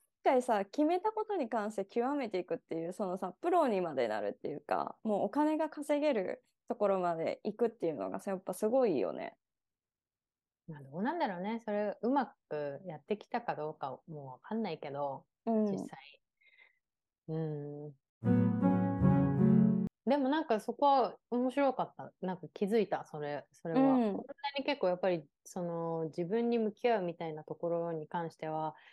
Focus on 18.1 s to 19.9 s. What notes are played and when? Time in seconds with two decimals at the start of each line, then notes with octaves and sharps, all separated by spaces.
18.23 A2 F#3 B3
18.61 A2 F#3 C#4
18.98 E2 C#3 F#3 C#4
19.37 C#3 F#3 A3